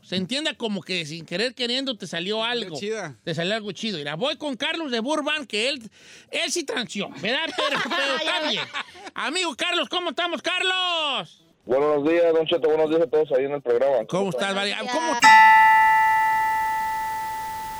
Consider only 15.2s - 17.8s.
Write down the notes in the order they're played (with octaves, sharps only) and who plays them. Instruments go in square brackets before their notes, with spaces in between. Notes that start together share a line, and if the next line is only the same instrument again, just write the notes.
[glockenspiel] A5 E6 A6 B6 D7 F7